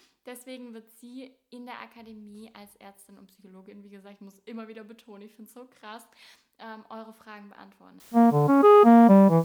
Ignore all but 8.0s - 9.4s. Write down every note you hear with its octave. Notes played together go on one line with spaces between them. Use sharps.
A#3
D3
C#4
G#4
A#3
G3
E3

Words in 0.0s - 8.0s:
deswegen wird sie in der Akademie als Ärztin und Psychologin, wie gesagt, ich muss immer wieder betonen, ich finde es so krass, ähm, eure Fragen beantworten.